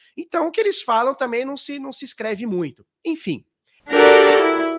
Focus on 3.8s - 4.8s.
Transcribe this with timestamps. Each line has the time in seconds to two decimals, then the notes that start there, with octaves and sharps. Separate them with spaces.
3.93 D4 F#4 G4 A4 A#4 D5
4.40 E4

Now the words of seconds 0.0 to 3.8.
Então o que eles falam também não se não se escreve muito. Enfim,